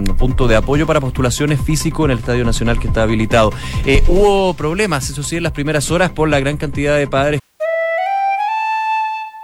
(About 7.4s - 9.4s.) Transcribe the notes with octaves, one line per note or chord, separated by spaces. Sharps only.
D#5
E5
F#5
G5
G#5
A5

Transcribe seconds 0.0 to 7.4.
punto de apoyo para postulaciones físico en el Estadio Nacional que está habilitado. Eh, hubo problemas, eso sí, en las primeras horas por la gran cantidad de padres